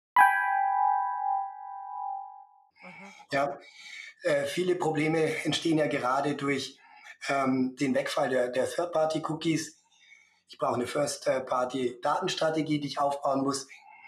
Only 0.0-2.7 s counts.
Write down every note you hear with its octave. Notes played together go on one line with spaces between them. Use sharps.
G5 G#5 B5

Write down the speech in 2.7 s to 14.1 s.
Mhm. Ja, äh, viele Probleme entstehen ja gerade durch ähm, den Wegfall der, der Third-Party-Cookies ich brauche eine First-Party-Datenstrategie, die ich aufbauen muss.